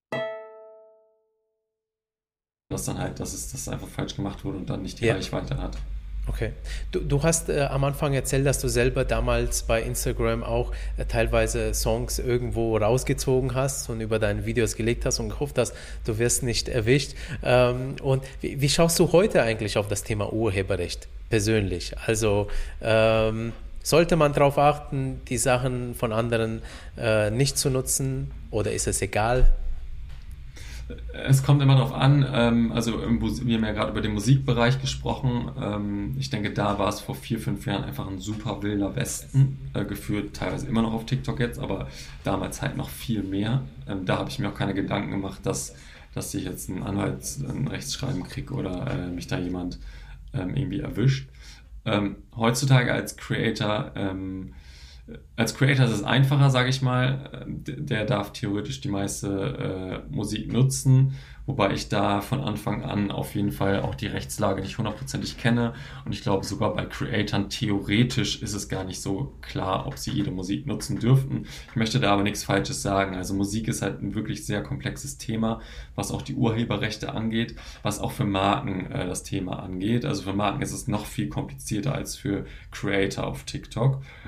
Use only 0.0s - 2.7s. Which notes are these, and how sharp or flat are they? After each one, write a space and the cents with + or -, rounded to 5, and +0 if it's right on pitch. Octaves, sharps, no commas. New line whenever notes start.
A4 +0 E5 -10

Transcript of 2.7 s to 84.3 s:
das dann halt, dass es das einfach falsch gemacht wurde und dann nicht die ja. Reichweite hat. Okay. Du, du hast äh, am Anfang erzählt, dass du selber damals bei Instagram auch äh, teilweise Songs irgendwo rausgezogen hast und über deine Videos gelegt hast und gehofft hast, du wirst nicht erwischt. Ähm, und wie, wie, schaust du heute eigentlich auf das Thema Urheberrecht persönlich? Also ähm, sollte man darauf achten, die Sachen von anderen äh, nicht zu nutzen oder ist es egal? Es kommt immer darauf an, ähm, also im, wir haben ja gerade über den Musikbereich gesprochen. Ähm, ich denke, da war es vor vier, fünf Jahren einfach ein super wilder Westen, äh, geführt teilweise immer noch auf TikTok jetzt, aber damals halt noch viel mehr. Ähm, da habe ich mir auch keine Gedanken gemacht, dass, dass ich jetzt einen Anwalt, ein Rechtsschreiben kriege oder äh, mich da jemand ähm, irgendwie erwischt. Ähm, heutzutage als Creator ähm, als Creator ist es einfacher, sage ich mal. Der darf theoretisch die meiste äh, Musik nutzen, wobei ich da von Anfang an auf jeden Fall auch die Rechtslage nicht hundertprozentig kenne und ich glaube sogar bei Creatoren theoretisch ist es gar nicht so klar, ob sie jede Musik nutzen dürften. Ich möchte da aber nichts Falsches sagen. Also Musik ist halt ein wirklich sehr komplexes Thema, was auch die Urheberrechte angeht, was auch für Marken äh, das Thema angeht. Also für Marken ist es noch viel komplizierter als für Creator auf TikTok.